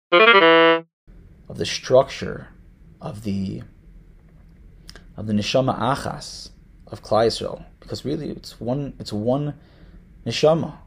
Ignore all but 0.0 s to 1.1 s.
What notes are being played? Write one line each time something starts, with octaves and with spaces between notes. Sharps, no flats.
F3
A3
A#3
G3
E3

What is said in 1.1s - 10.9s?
of the structure of the of the neshama achas of Klal Yisrael, because really it's one it's one neshama.